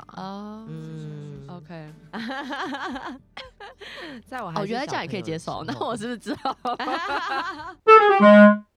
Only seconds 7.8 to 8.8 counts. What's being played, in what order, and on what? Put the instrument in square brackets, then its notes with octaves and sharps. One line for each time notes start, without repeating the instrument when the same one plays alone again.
[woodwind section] A4
G#4
G4
G#3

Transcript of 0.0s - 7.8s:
啊，嗯，OK。在我还，我觉得这样也可以接受。那我是不是知道？